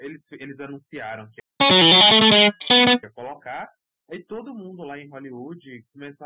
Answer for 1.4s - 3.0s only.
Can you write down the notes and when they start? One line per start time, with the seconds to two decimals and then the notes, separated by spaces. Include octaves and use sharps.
1.61 C#4
1.71 F#3
1.81 E3
1.91 F#3
2.01 G#3
2.11 A3
2.21 A3
2.32 G#3
2.71 B3
2.87 B3